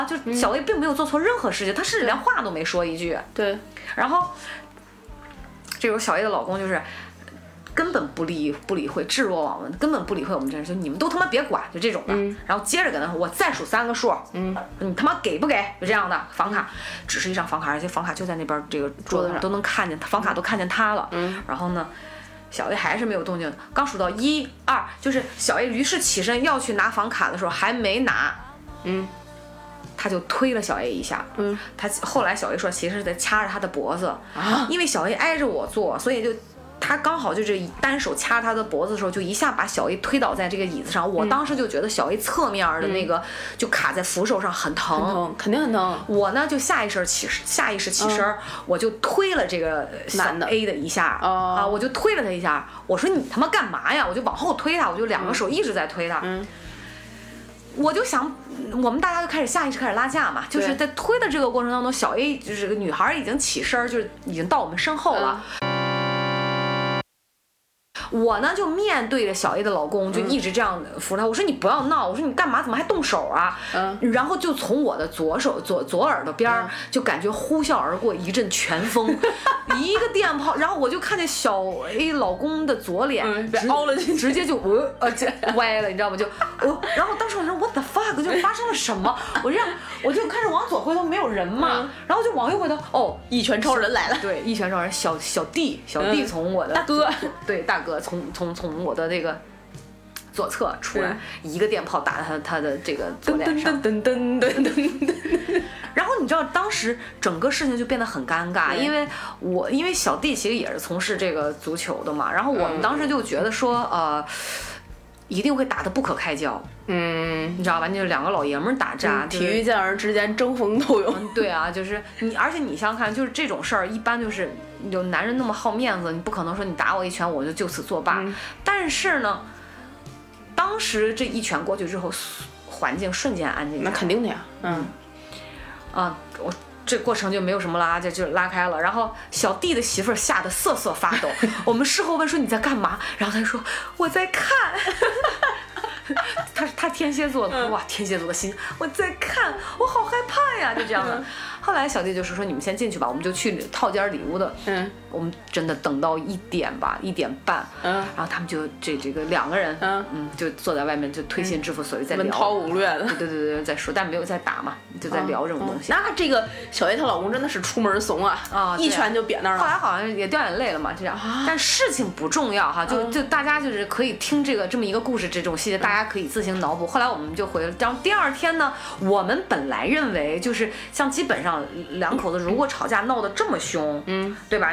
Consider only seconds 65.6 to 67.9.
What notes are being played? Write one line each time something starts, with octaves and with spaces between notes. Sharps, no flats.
C3 G3 C#4 F4 D5 B5